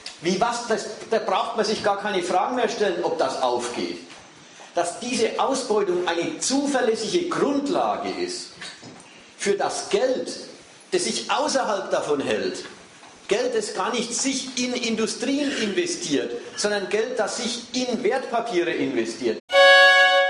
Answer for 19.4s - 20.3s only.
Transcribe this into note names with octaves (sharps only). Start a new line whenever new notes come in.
C#5 F#5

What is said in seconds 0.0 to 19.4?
wie was, das, da braucht man sich gar keine Fragen mehr stellen, ob das aufgeht, dass diese Ausbeutung eine zuverlässige Grundlage ist für das Geld, das sich außerhalb davon hält, Geld, das gar nicht sich in Industrien investiert, sondern Geld, das sich in Wertpapiere investiert,